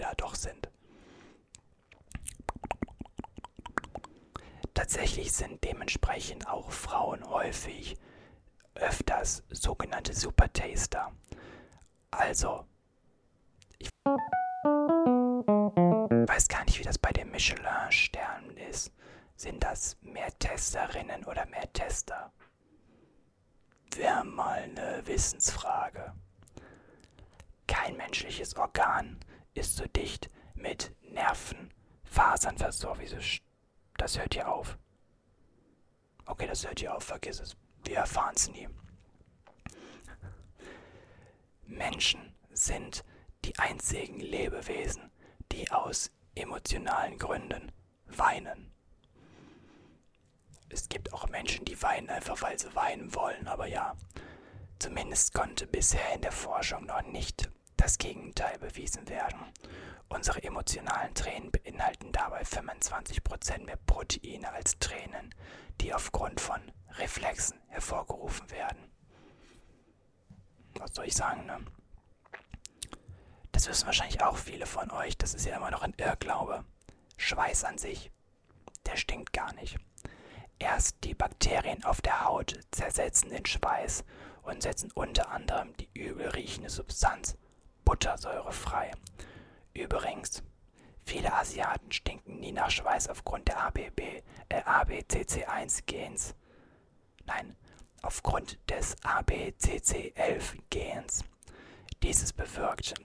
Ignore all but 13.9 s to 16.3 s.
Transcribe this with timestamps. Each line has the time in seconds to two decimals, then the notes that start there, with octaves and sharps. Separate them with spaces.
14.06 C#4
14.18 A5
14.33 F#5
14.65 D4
14.89 E4
15.06 B3
15.48 G#3
15.77 F3
15.92 A3
16.11 A#2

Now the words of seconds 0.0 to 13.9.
da doch sind. Tatsächlich sind dementsprechend auch Frauen häufig öfters sogenannte Supertaster. Also, ich